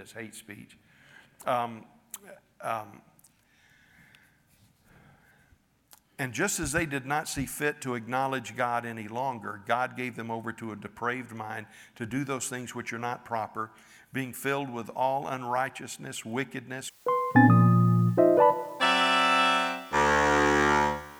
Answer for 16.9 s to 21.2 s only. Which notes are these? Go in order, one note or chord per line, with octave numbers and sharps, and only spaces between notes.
B4 C6
A#2 B3 C4 D4 G#5 A6
A#2 F3 D#6
D#4 F4 C5 D#5 E5
B4 D5 A5 B5
F#3 C4 D5 E5
D2